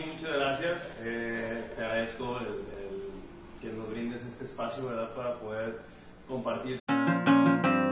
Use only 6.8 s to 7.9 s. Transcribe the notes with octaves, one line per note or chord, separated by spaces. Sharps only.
A#2 C#4
F3
A#2 C#4
F3
G2 C4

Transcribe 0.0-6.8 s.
muchas gracias. Eh, te agradezco el, que nos brindes este espacio ¿verdad? para poder compartir